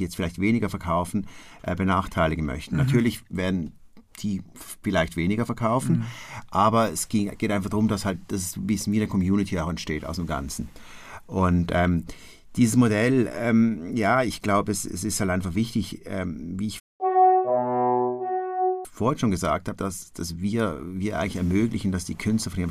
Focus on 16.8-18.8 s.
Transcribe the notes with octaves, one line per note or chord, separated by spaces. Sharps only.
F#4
B2
F#4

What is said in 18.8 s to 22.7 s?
vorhin schon gesagt habe, dass, dass wir, wir eigentlich ermöglichen, dass die Künstler von ihrem